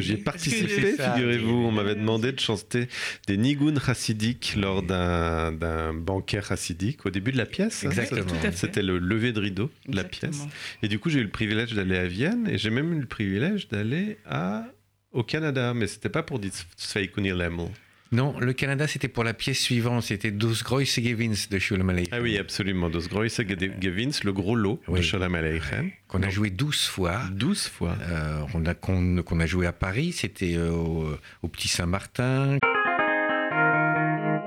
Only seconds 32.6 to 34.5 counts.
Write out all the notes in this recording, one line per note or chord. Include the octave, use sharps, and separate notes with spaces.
C4 A#4
G#4
C4 F4
D#4 G#4
C4
C4
D#3 F4 A#4
D#3
D#3
G#3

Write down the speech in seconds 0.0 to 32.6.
j'y ai participé, figurez-vous. On m'avait demandé de chanter des Nigun chassidiques lors d'un d'un banquet chassidique au début de la pièce. hein. Exactement. C'était le lever de rideau de la pièce. Et du coup, j'ai eu le privilège d'aller à Vienne et j'ai même eu le privilège d'aller à au Canada, mais c'était pas pour Die zwei Kunilemmel. Non, le Canada, c'était pour la pièce suivante. C'était Dos Grosse Gewins de Schulem Ah oui, absolument. Das große Gewinns, le gros lot de Oui. Shalom Aleichem. qu'on a joué 12 fois. 12 fois. Euh, on a qu'on a joué à Paris, c'était euh, au, au Petit Saint-Martin,